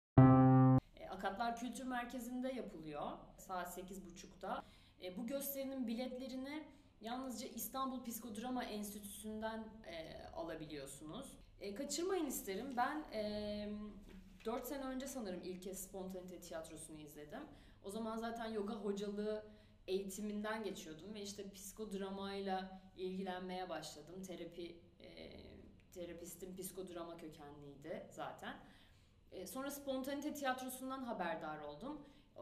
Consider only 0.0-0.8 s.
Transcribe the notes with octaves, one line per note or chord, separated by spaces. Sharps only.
C3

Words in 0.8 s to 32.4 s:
E, Akatlar Kültür Merkezi'nde yapılıyor saat 8.30'da. E, bu gösterinin biletlerini yalnızca İstanbul Psikodrama Enstitüsü'nden e, alabiliyorsunuz. Kaçırmayın isterim. Ben e, 4 sene önce sanırım ilk kez Spontanite Tiyatrosu'nu izledim. O zaman zaten yoga hocalığı eğitiminden geçiyordum ve işte psikodramayla ilgilenmeye başladım. Terapi terapistim psikodrama kökenliydi zaten. E, sonra Spontanite Tiyatrosu'ndan haberdar oldum.